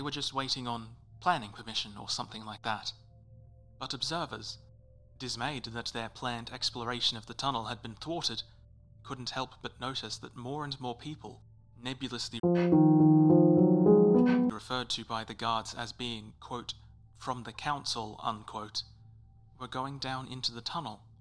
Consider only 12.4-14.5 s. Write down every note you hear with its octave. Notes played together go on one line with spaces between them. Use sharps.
F3
D#3
D#3
F3
F#3
G#3
B3